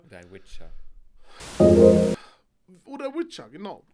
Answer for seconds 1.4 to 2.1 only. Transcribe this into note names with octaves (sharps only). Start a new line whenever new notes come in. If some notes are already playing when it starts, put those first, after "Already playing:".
F2 F3 G#3 D#5
A#4
C5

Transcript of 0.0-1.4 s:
Oder ein Witcher.